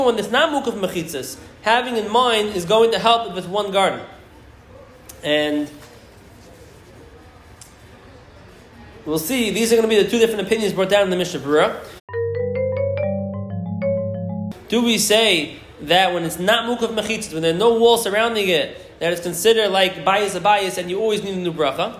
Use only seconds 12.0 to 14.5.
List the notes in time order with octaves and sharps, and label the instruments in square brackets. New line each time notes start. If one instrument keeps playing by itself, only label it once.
[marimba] G2 A#4
D3
G3 B4
G2 C5
G2 C#5
D3
D5
G3
G#2
G#2
F3
G#3
G#2 C#5
G#2
F3
G#3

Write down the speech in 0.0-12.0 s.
when it's not Mukaf Mechitzas, having in mind is going to help with one garden. And we'll see, these are going to be the two different opinions brought down in the Mishnah Berurah.